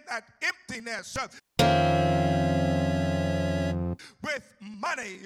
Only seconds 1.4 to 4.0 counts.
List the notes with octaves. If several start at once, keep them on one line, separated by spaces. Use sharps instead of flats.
F2 D#3 F3 A#3 C4 C#4 C#5 E5